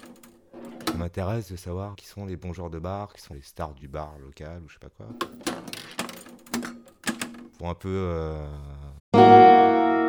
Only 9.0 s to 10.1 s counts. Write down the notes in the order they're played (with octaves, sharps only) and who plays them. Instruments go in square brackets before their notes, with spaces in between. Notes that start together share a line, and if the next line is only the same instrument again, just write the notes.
[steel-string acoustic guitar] A#3 E4 F#4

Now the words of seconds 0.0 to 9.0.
Ça m'intéresse de savoir qui sont les bons joueurs de bar, qui sont les stars du bar local ou je sais pas quoi. Pour un peu, euh,